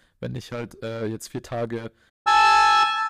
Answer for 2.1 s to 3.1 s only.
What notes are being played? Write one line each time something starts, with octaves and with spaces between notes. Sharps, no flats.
G#5 A5 E6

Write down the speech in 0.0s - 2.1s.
wenn ich halt äh, jetzt vier Tage